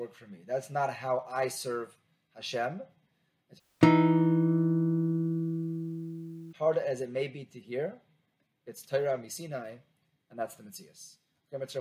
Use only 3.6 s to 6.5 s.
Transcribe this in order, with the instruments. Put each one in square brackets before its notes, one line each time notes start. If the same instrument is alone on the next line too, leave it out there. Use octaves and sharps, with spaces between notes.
[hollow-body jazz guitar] E3 D#4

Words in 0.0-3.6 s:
work for me. That's not how I serve Hashem. As